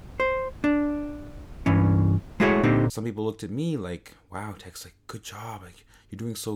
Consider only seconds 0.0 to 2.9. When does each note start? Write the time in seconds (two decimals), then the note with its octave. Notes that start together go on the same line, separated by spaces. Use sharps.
0.20 C5
0.64 D4
1.66 C2 G2 E3 C#4
2.40 G#3 A3 E4 F#4 G#4 C#5
2.63 A#2 D3 A#3 C4 D#4 G4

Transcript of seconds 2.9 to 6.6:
Some people looked at me like, "Wow, Tex, like good job, like you're doing so